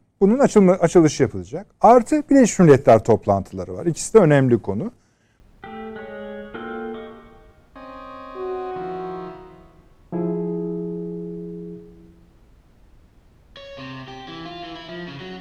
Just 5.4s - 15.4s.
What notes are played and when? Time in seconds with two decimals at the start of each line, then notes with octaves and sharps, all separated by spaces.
5.64 A3 G4
5.96 G#3 C#5
6.54 A#3 F4 F#4 A4 G5
6.94 G4 D#5 C#6 D6
7.76 C4 C#4 D#5
8.36 F#4
8.76 D#3 F3 E4
10.12 F3 E4 G#4
13.57 C#5
13.78 C3
14.08 G4
14.28 E3
14.46 F4
14.63 E3
14.75 E4
14.89 F3
15.08 C#3
15.20 F#3